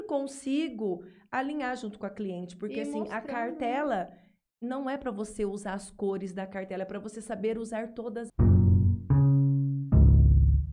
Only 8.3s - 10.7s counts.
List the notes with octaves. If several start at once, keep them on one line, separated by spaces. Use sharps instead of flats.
F1 F#2 A#2
C#3
G#1 C#2 G#2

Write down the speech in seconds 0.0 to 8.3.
consigo alinhar junto com a cliente. Porque, E assim, a mostrando, né? cartela não é para você usar as cores da cartela, é para você saber usar todas